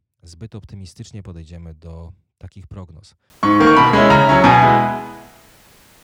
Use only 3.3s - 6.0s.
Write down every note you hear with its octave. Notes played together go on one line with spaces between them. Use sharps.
G#2 C#6
D#3 A#3
C#6
B2 B5
G#3 C#4 E4
C#3 A#5
F#3 C#4 E4
B2 G#5
G#3 B3 E4